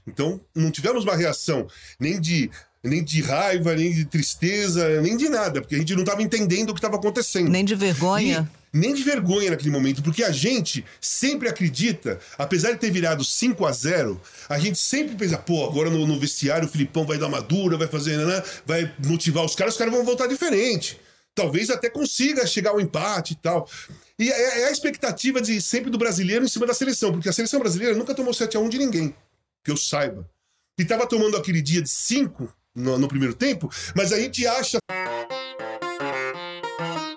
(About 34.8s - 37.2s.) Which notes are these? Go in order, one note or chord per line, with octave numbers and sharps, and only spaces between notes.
F#3
A#2
C4
A2
F4
C#3
C3
F3
A#4
E3
D#4